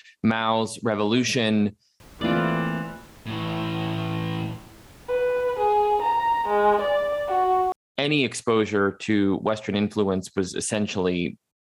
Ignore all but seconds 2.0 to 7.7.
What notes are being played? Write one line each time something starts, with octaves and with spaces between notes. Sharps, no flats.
E3 A3 A#3 C4 F4 D5
A2 E3
B4
G#4
A#5
G#3
D5
F#4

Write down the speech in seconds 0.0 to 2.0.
Mao's revolution,